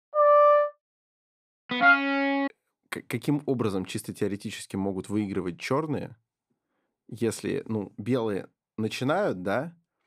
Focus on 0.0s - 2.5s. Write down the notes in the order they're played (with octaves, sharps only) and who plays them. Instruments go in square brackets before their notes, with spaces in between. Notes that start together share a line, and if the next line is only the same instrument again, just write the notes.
[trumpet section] D5
[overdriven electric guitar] B3
[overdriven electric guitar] C#4 [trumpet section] F5